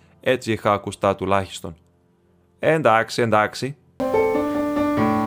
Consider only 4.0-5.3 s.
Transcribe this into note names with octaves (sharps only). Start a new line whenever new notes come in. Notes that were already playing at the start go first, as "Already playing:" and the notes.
Already playing: C4 D5
A4
D4
D4
D4
A2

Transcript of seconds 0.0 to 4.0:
Έτσι είχα ακουστά τουλάχιστον. Εντάξει, εντάξει,